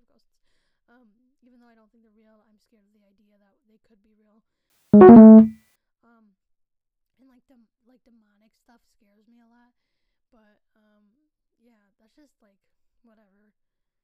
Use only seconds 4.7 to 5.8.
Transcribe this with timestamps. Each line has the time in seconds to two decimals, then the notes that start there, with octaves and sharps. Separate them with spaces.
4.94 G#3
5.01 F#4
5.09 A#3
5.16 A3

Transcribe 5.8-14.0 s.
Um, and like the like demonic stuff scares me a lot. But um, yeah, that's just like whatever.